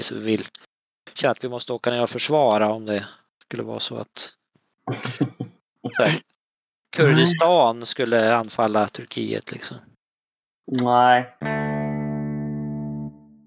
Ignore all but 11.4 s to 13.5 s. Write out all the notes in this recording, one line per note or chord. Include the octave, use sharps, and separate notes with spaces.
D2 A3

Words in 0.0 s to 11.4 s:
så vi vill känna att vi måste åka ner och försvara om det skulle vara så att så här, Kurdistan skulle anfalla Turkiet liksom. Nej,